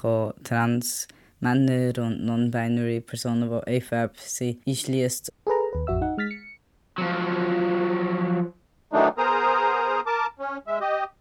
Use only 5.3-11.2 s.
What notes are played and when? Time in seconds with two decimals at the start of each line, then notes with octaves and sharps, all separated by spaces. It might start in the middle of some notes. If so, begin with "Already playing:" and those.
5.47 G#4 A4 B4 A#5
5.73 D#2 B4
5.87 A1 F2 F#4 E5 E6
6.02 D#4 F#5
6.18 G#3 F6 A6 B6
6.31 C#7
6.98 F3 F#3
8.92 D#3 E3 F#3 A3 D4 D#4
9.18 B3 G#4 A#4 C5 A#5 D#6
10.06 A#4 A5 D6
10.39 C#4
10.67 G#3 E5
10.81 G4 D#5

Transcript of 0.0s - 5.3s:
auch trans Männer und non-binary Personen, die AFAB sind, einschließt